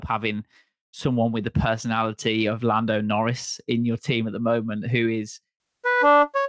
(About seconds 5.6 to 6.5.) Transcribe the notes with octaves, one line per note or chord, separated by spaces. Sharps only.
B4
D4
C#5